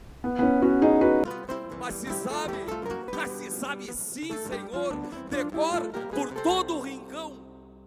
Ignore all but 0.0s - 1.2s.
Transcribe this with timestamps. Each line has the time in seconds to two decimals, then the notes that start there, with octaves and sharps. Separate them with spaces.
0.24 B3
0.39 B3
0.43 C#4
0.62 C#4 F#4
0.82 D#4 G#4
1.01 F#4 B4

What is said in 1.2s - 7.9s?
Mas se sabe, mas se sabe sim, Senhor, decor por todo o rincão,